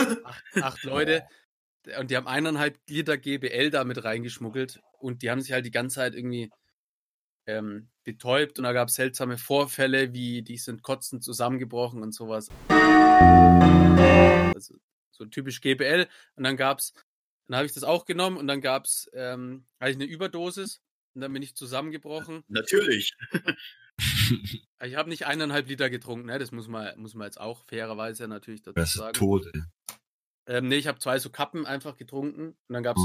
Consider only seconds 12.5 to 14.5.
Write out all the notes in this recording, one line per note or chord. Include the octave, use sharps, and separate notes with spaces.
A3 D#4 F#4
F2
D3
G2 F3 G3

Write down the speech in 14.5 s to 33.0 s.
Also so typisch GBL. Und dann gab's, dann habe ich das auch genommen und dann gab's, ähm, hatte ich eine Überdosis und dann bin ich zusammengebrochen. Natürlich. Ich habe nicht eineinhalb Liter getrunken, ne? Das muss man, muss man jetzt auch fairerweise natürlich dazu Das ist sagen. tot, ey. Ähm, nee, ich habe zwei so Kappen einfach getrunken und dann gab's Mhm.